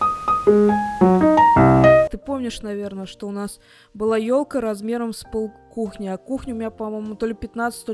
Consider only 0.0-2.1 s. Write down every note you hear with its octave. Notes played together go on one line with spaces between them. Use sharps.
D#6
D#6
G#3
G#5
F#3
D#4
A#5
C2
D#5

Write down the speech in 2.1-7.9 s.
Ты помнишь, наверное, что у нас была елка размером с пол кухни, а кухня у меня, по-моему, то ли 15, то